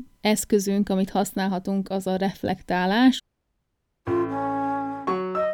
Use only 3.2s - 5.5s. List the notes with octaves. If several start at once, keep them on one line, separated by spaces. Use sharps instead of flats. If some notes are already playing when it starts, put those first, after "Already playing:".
A1 F4
C#4
F#3 C#6
D#5 E6